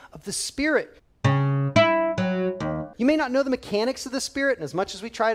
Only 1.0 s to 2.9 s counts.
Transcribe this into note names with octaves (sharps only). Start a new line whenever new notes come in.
C#3
E4
F#3
D#2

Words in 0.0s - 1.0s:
of the Spirit.